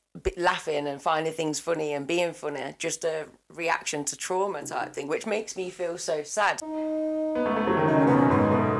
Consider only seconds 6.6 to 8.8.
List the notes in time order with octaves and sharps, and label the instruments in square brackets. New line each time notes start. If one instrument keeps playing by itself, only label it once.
[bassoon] D#4
[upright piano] B3
A3
A3
F#3
D#3
[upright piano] C#3 [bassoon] D#4
[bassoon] C#4
[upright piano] B2 [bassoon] B3
[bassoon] C#4
[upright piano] G#2 [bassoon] B3
[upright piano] B2 [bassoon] A3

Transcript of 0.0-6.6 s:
laughing and finding things funny and being funny just a reaction to trauma type thing, which makes me feel so sad.